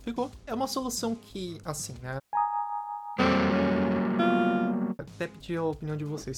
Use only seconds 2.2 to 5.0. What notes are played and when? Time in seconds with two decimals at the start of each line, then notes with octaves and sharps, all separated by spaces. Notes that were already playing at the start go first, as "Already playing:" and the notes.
2.33 G#5 A#5 D#6
3.19 F2 F#3 G3 A#3 C4 A4
3.51 C#4
4.19 B3 F4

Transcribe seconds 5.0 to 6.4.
Até pedir a opinião de vocês.